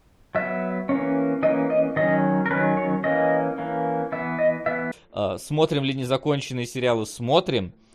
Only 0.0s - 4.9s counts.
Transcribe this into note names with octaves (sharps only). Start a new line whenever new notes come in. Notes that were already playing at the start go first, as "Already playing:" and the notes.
F#3 B3 E5
E3 A#3 C#4
E3 A#3 C#4 D#5
D#5
D#3 F#3 C#4 D#5
A#4
D#3 F#3 C#4 B4
C#5
E3 A#3 C#4 D#5
E3 A#3 C#4
E3 B3 E5
D#5
E3 B3 E5